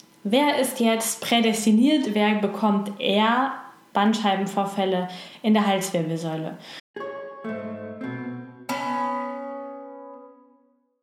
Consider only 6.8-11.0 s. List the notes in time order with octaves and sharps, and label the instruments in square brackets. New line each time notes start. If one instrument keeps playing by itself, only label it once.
[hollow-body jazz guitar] G#4 C#5
G#2 A3
B2 C4
[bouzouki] B3 C#4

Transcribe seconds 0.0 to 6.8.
Wer ist jetzt prädestiniert? Wer bekommt eher Bandscheibenvorfälle in der Halswirbelsäule?